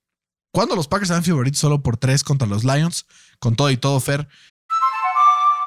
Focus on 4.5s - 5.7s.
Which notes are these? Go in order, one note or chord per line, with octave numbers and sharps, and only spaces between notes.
E6
C6
A5
F#5
D6